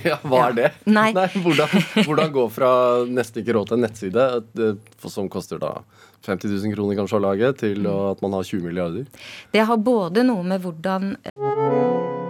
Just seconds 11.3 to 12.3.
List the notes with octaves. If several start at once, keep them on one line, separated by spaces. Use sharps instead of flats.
C#3 G#4
C#3 A4
B3 B4
F3
C#3
F3